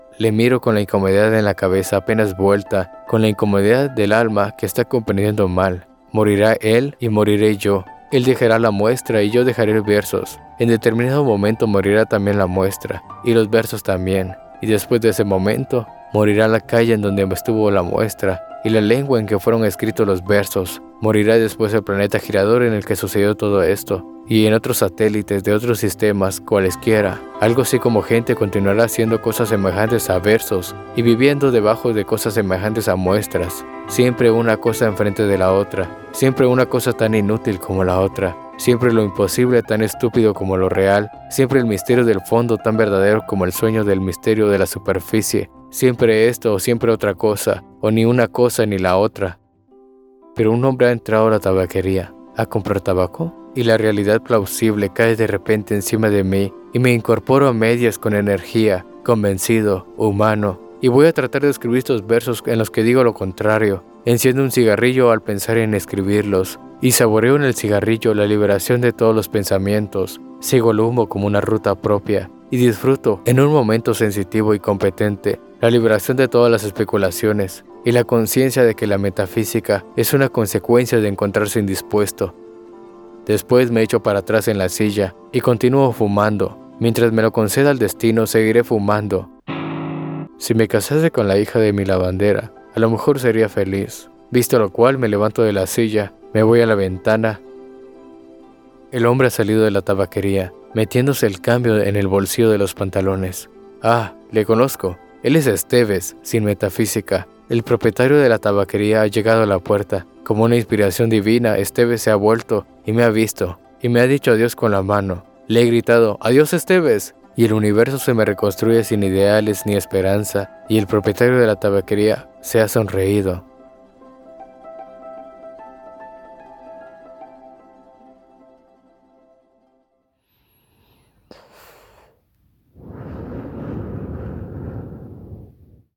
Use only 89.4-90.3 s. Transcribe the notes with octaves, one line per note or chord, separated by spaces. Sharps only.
D#3 F#3 G#3 C#4 E4